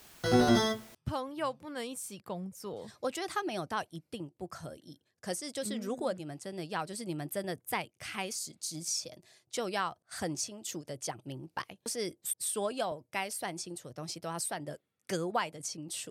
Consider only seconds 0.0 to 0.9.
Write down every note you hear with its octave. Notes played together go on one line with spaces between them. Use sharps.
E3
B2
D3
A#2
A3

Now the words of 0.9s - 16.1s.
朋友不能一起工作。我觉得他没有到一定不可以，可是就是如果你们真的要，就是你们真的在开始之前就要很清楚的讲明白，就是所有该算清楚的东西都要算的格外的清楚。